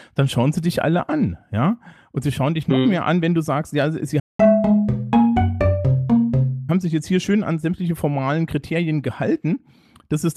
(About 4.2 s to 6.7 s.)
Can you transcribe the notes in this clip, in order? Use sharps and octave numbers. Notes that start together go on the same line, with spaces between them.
G#3 E5
G#3
B2
A#3 G#5
F#2 F#5
F#2 D5
C3
A#3
C3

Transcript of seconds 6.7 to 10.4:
haben sich jetzt hier schön an sämtliche formalen Kriterien gehalten. Das ist